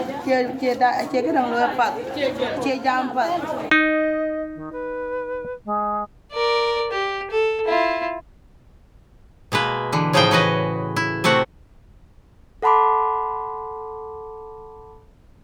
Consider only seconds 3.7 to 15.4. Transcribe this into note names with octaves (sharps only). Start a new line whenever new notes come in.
D#4 D#5
D#3
B4
G#3
A#4 D5
G4
A4
E4 F4
B2 G#3 A#3 B4
D3 E3
A2 C#3 F3 D#4 G#4 G5
E3 F#4 B4 D#5
E4
C3 A3 C4 F#4 F#5
A4 F#5 A5 B5 C6 D6